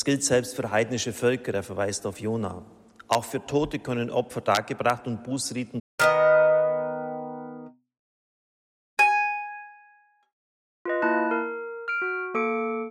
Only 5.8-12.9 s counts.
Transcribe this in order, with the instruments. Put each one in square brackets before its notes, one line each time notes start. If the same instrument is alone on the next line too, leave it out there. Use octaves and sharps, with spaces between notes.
[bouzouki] D#3 B3 D#5
[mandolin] G#5
[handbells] F4 B4 D#5
A#3 E4 A5 F#6
A#4
F6 D7
F#4
A#3 A4 D6 C#7 D7